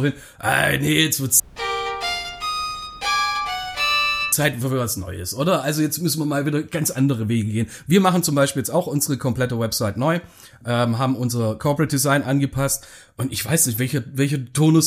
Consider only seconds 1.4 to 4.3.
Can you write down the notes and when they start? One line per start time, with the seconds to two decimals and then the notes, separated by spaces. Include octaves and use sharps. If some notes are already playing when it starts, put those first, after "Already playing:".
1.56 G4 A#4
2.01 F5
2.41 D#6
3.01 G#5 D6
3.46 F#5
3.76 D5 E6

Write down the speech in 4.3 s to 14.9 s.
Zeit für was Neues, oder? Also jetzt müssen wir mal wieder ganz andere Wege gehen. Wir machen zum Beispiel jetzt auch unsere komplette Website neu, ähm, haben unser Corporate Design angepasst und ich weiß nicht, welcher, welcher Tonus